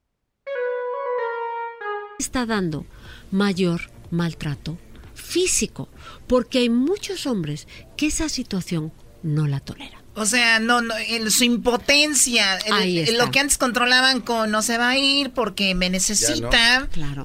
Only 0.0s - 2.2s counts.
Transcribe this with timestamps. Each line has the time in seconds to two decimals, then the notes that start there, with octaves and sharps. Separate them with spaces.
0.47 C#5
0.55 B4
0.94 C#5
1.06 B4
1.18 A#4
1.81 G#4